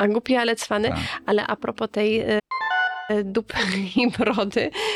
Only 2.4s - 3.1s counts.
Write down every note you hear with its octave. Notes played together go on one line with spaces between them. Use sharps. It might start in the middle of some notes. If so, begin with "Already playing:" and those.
C6
A5
F#5